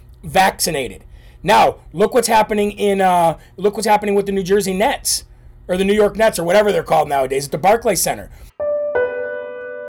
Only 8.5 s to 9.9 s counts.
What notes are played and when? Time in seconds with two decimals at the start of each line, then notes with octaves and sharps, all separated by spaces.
8.60 D5
8.95 B4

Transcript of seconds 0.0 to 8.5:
vaccinated. Now look what's happening in uh, look what's happening with the New Jersey Nets or the New York Nets or whatever they're called nowadays at the Barclays Center.